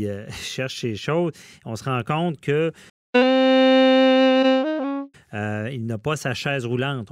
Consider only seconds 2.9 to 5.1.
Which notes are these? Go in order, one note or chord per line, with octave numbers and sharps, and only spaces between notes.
B3
C4
C4
D#4
C4
C#4